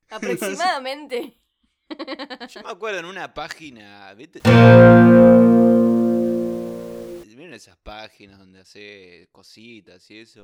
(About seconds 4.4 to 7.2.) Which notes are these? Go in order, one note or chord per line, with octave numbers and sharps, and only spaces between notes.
A#2 F3